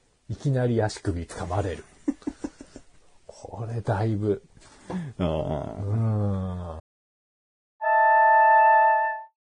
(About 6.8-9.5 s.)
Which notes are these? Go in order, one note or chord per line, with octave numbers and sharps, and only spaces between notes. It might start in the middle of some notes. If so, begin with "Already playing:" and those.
D#5 E5 A5